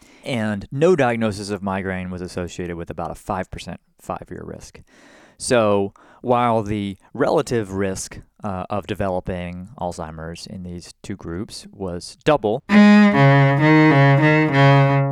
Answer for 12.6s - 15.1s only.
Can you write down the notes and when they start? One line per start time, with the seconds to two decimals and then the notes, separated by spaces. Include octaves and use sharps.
12.71 G#3
13.15 C#3
13.61 D#3
13.91 C#3
14.21 D#3
14.51 C#3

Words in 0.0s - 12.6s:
and no diagnosis of migraine was associated with about a 5% five year risk. So, while the relative risk uh, of developing Alzheimer's in these two groups was double